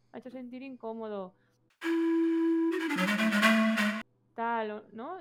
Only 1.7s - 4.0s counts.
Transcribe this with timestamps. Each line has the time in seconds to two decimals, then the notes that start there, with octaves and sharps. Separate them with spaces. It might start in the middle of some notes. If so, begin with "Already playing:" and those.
1.83 E4
2.72 F#4
2.79 E4
2.89 D4
2.97 F#3
3.07 G#3
3.18 A3
3.31 G#3
3.42 A3
3.77 G#3